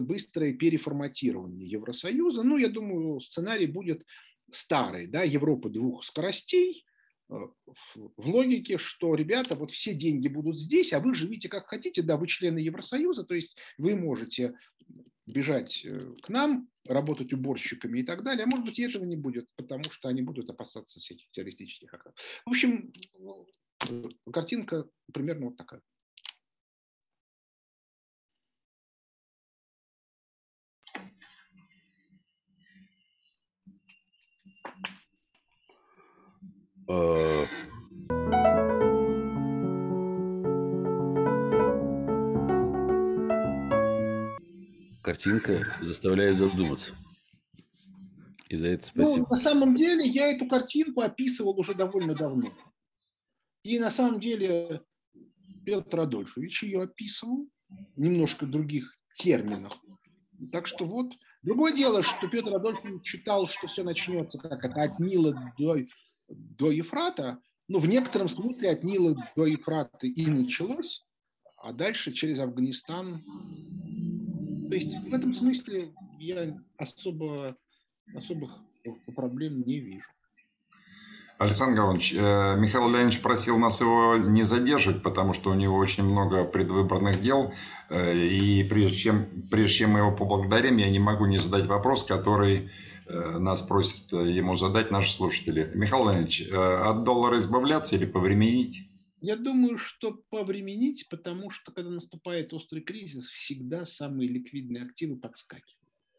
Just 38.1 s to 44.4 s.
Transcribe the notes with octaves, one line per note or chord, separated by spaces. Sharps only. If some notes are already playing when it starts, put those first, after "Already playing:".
Already playing: E2 B2 B4
A3
F#5
E5
A3 C#5
B4
C#2 A4
A3
C#3
F#3
F#3
F#3
C#3 A4
F#3
A4
C#3
A4
A3 B4
C#2 A4
B4
C#5
C#3
A3 A4
C#2
F#4
C#2
F#4
A3 F#4
A3
E5
C#2
A2 C#5
A2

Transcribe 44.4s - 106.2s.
картинка заставляет задуматься. И за это ну, спасибо. Ну, на самом деле я эту картинку описывал уже довольно давно. И на самом деле Петр Адольфович ее описывал немножко в других терминах. Так что вот. Другое дело, что Петр Адольфович считал, что все начнется как это от Нила до, до Ефрата. Ну, в некотором смысле от Нила до Ефрата и началось а дальше через Афганистан. То есть в этом смысле я особо, особых проблем не вижу. Александр Гаврилович, э, Михаил Леонидович просил нас его не задерживать, потому что у него очень много предвыборных дел. Э, и прежде чем, прежде чем мы его поблагодарим, я не могу не задать вопрос, который э, нас просят ему задать наши слушатели. Михаил Леонидович, от доллара избавляться или повременить? Я думаю, что повременить, потому что когда наступает острый кризис, всегда самые ликвидные активы подскакивают.